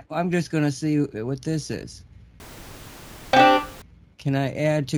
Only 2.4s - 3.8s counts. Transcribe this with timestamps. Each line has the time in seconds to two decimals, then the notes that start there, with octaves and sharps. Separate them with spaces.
3.33 C4
3.36 G4
3.39 D4